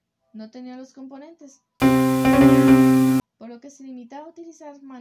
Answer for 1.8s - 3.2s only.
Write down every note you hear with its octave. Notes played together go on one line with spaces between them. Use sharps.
C3 C4
C4
C#4
C3 C4
C3 C4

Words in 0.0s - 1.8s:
No tenía los componentes,